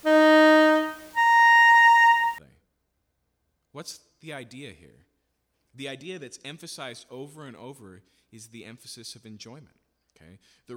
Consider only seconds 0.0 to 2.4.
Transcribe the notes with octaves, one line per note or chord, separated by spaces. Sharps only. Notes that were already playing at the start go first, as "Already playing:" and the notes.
D#4
A#5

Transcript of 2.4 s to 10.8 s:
they? What's the idea here? The idea that's emphasized over and over is the emphasis of enjoyment. Okay? The